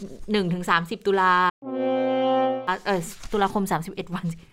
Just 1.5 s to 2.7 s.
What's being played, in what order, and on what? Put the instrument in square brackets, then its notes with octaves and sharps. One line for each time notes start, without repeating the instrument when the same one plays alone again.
[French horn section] B2 C4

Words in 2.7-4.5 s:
เออตุลาคมสามสิบเอ็ดวัน